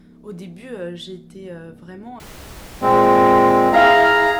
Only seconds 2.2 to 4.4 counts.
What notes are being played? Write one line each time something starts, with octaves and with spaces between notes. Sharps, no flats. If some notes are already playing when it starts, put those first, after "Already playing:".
A#2 G#3 C4
E4 G#4 F5 A#5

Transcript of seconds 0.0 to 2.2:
au début, euh, j'étais euh, vraiment.